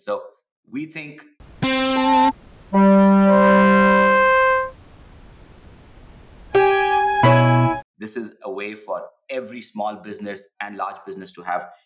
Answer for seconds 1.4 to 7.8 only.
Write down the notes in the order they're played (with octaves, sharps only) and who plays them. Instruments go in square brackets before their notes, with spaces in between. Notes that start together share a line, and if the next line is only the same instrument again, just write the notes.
[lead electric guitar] C4
[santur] A5
[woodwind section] G3
[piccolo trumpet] C5
[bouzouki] G4 [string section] G#5
[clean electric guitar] B2 [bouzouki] E4 [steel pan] C#5 B5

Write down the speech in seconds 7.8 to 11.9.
this is a way for every small business and large business to have